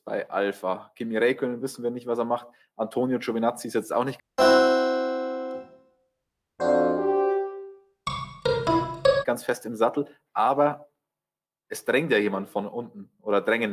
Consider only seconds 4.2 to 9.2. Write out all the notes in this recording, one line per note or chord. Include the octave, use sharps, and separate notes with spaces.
C4 E4 F#4
F2 D4 F#4 C5
G4
C#6
A#4
E4
C#5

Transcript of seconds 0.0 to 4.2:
bei Alpha. Kimi Räikkönen wissen wir nicht, was er macht. Antonio Giovinazzi ist jetzt auch nicht